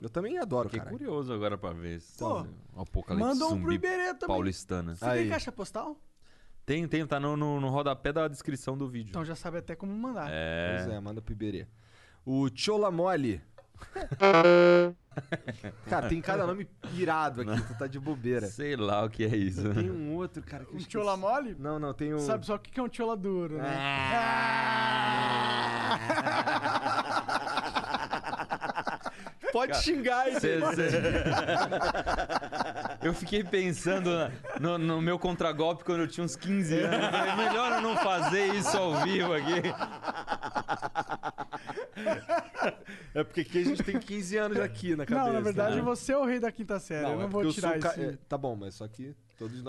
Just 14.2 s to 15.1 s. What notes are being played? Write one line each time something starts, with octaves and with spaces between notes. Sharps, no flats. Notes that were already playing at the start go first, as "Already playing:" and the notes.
G3
E3
F3